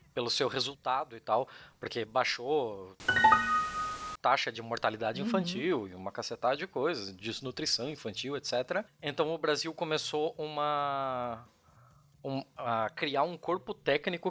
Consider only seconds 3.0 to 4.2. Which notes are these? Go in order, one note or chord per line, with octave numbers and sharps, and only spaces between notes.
F#6
A#6
A5
D#6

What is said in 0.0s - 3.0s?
pelo seu resultado e tal, porque baixou